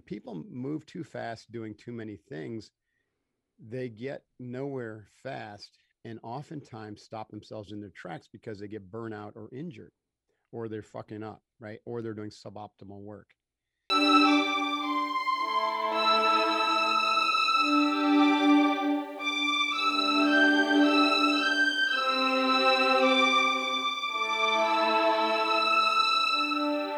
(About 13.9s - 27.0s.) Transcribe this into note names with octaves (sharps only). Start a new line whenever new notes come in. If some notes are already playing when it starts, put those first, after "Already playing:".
Already playing: D4 G4 E6
D6
C6
A3 E4 A4
E6
E6
D4 G4
D6
D6
A3 D4 G4 E6
G6
E6
G6
C4 G4 E6
E6
D6
D6
A3 E4 A4 D6
E6
E6
D4 G4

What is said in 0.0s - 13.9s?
people move too fast doing too many things they get nowhere fast and oftentimes stop themselves in their tracks because they get burnout or injured or they're fucking up right? Or they're doing suboptimal work